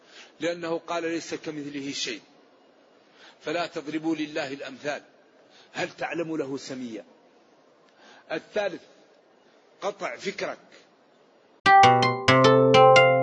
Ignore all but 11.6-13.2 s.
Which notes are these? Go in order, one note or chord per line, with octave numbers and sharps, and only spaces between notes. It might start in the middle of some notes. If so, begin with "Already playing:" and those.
G4
B2
C6
C3
A4
C4
F5